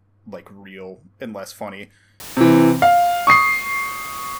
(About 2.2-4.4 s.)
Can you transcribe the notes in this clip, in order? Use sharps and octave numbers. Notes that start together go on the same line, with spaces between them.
C3 E3
F5
C#6 D#6 C7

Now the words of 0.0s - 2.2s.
like real and less funny.